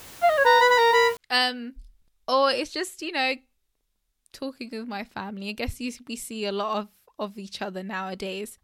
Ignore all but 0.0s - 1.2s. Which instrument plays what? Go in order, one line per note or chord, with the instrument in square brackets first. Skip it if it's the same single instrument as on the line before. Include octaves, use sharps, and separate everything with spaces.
[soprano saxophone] F5
D#5
C#5
[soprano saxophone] B4 [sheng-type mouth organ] A#5
[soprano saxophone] B4 [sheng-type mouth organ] B5
[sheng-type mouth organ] B5
[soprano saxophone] A#4 [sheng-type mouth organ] A#5
[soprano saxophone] A#4 [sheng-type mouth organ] B5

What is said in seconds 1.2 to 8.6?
Um, or it's just you know talking with my family. I guess you, we see a lot of of each other nowadays.